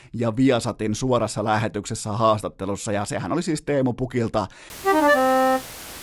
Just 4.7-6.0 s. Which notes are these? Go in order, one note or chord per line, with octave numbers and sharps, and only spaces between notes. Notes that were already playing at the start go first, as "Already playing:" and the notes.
G4
D#4
D4
D5
C4